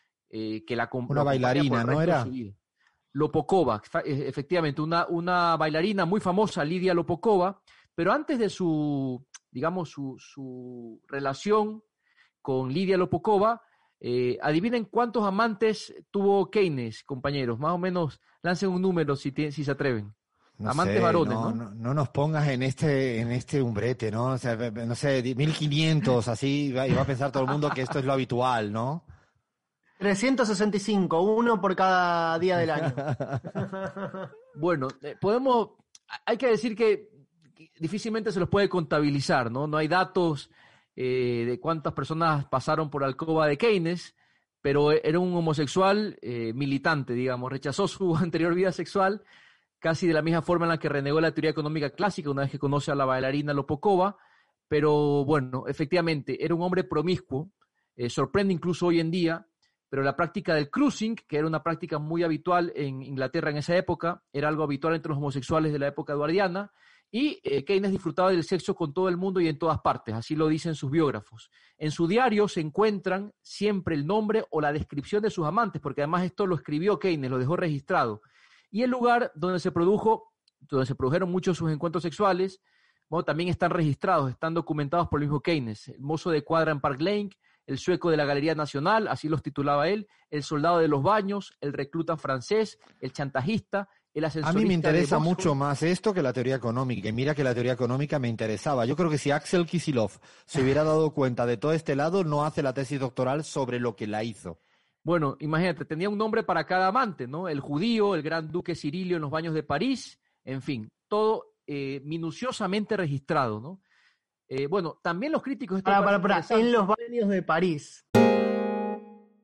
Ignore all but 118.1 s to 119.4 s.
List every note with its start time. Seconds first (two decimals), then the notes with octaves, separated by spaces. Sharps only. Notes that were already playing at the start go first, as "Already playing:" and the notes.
118.15 G#3 A#3 C4 G4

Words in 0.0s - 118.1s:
que la Una bailarina, ¿no era? Lopokova, efectivamente, una, una bailarina muy famosa, Lidia Lopokova, pero antes de su, digamos, su, su relación con Lidia Lopokova, eh, adivinen cuántos amantes tuvo Keynes, compañeros. Más o menos lancen un número si, si se atreven. No Amantes sé, varones, no, ¿no? no, no nos pongas en este, en este umbrete, ¿no? O sea, no sé, 1500, así, y va y va a pensar todo el mundo que esto es lo habitual, ¿no? 365, uno por cada día del año. Bueno, eh, podemos, hay que decir que difícilmente se los puede contabilizar, ¿no? No hay datos eh, de cuántas personas pasaron por alcoba de Keynes, pero era un homosexual eh, militante, digamos, rechazó su anterior vida sexual casi de la misma forma en la que renegó la teoría económica clásica una vez que conoce a la bailarina Lopokova, pero bueno, efectivamente, era un hombre promiscuo, eh, sorprende incluso hoy en día, pero la práctica del cruising, que era una práctica muy habitual en Inglaterra en esa época, era algo habitual entre los homosexuales de la época eduardiana, y eh, Keynes disfrutaba del sexo con todo el mundo y en todas partes, así lo dicen sus biógrafos. En su diario se encuentran siempre el nombre o la descripción de sus amantes, porque además esto lo escribió Keynes, lo dejó registrado. Y el lugar donde se produjo, donde se produjeron muchos sus encuentros sexuales, bueno, también están registrados, están documentados por el mismo Keynes. El mozo de cuadra en Park Lane, el sueco de la Galería Nacional, así los titulaba él, el soldado de los baños, el recluta francés, el chantajista, el A mí me interesa mucho más esto que la teoría económica. Y mira que la teoría económica me interesaba. Yo creo que si Axel Kisilov se hubiera dado cuenta de todo este lado, no hace la tesis doctoral sobre lo que la hizo. Bueno, imagínate, tenía un nombre para cada amante, ¿no? El judío, el gran duque Cirilio en los baños de París, en fin, todo eh, minuciosamente registrado, ¿no? Eh, bueno, también los críticos... Para, para, para, en los baños de París.